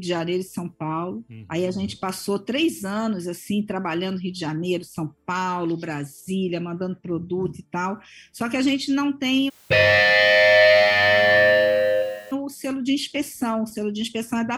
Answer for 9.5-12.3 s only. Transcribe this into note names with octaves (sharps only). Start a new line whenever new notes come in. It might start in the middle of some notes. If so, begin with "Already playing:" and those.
C5 D#5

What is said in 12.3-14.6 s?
o selo de inspeção. O selo de inspeção é da